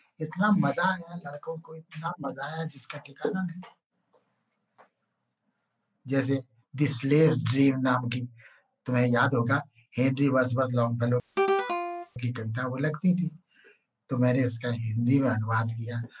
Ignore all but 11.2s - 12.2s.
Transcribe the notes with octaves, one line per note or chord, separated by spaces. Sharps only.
G4
G4
B4
F4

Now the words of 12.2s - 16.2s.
की कविता, वो लगती थी। तो मैंने इसका हिंदी में अनुवाद किया